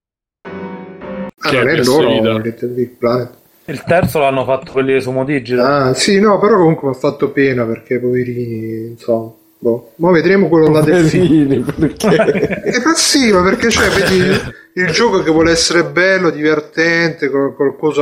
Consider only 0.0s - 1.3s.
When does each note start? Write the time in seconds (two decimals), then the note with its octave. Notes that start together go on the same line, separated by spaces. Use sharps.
0.45 F#2 E3 G3 B3 F#4
1.01 G1 G2 F#3 C4